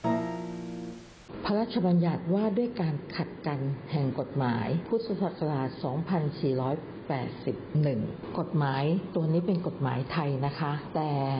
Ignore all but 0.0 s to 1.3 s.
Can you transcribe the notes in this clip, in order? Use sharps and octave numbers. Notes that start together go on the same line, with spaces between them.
A#2 F3 E4 A#5